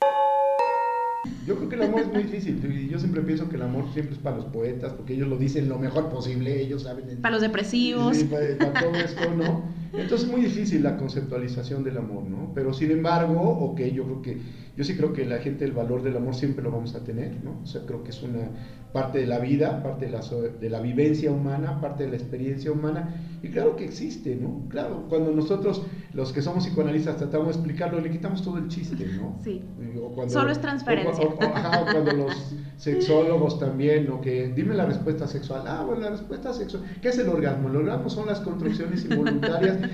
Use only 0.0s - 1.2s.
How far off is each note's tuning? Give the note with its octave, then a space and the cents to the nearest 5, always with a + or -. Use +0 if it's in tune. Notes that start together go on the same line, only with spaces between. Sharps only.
C#5 -15 A5 -45
B4 +0 A#5 +0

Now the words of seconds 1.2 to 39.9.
Yo creo que el amor es muy difícil. Y yo siempre pienso que el amor siempre es para los poetas, porque ellos lo dicen lo mejor posible, ellos saben. Para los depresivos. Sí, para, para, todo esto, ¿no? Entonces es muy difícil la conceptualización del amor, ¿no? Pero sin embargo, ok, yo creo que, yo sí creo que la gente el valor del amor siempre lo vamos a tener, ¿no? O sea, creo que es una parte de la vida, parte de la, de la vivencia humana, parte de la experiencia humana, y claro que existe, ¿no? Claro, cuando nosotros, los que somos psicoanalistas, tratamos de explicarlo, le quitamos todo el chiste, ¿no? Sí. Solo es transferencia. O, ajá, cuando los sexólogos también, ¿no? Que dime la respuesta sexual. Ah, bueno, la respuesta sexual. ¿Qué es el orgasmo? El orgasmo son las construcciones involuntarias,